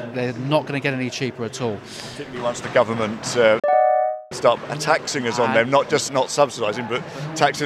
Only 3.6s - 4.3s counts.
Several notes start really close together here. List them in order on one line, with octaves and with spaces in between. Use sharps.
D5 F#5 D#5